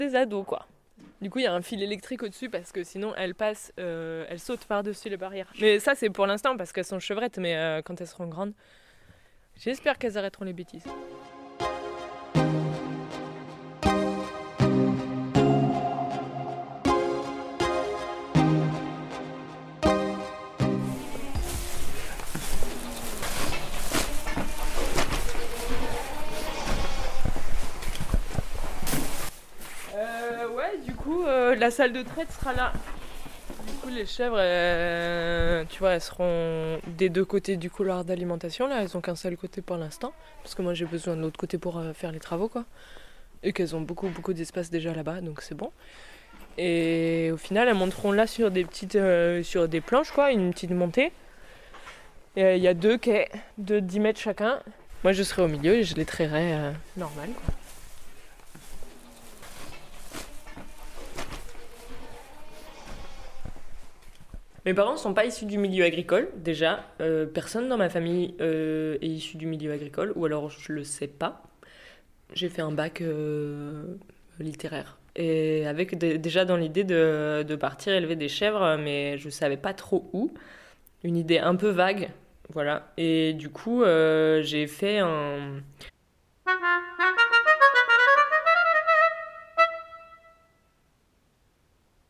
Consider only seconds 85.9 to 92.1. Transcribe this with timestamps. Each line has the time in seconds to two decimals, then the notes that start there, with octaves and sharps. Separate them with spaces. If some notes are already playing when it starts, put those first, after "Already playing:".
86.47 F#4
86.62 F4
86.99 F4
87.03 F#4
87.17 A#4
87.32 A#4
87.46 D#5
87.61 C#5
87.74 B4
87.89 A#4
87.98 B4
88.07 C#5
88.16 D5
88.31 D#5
88.46 E5
88.55 F5
88.64 E5
88.73 D#5
88.87 E5
88.94 D#5
89.01 E5
89.58 E5